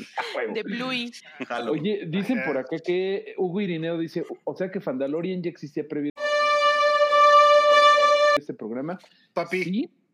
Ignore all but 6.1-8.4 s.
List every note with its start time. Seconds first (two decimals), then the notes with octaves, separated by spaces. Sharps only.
6.20 D5
7.09 D5
7.70 D5
8.00 D5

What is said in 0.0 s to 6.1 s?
huevo. De Bluey. Oye, dicen por acá que Hugo Irineo dice, o sea que Fandalorian ya existía previo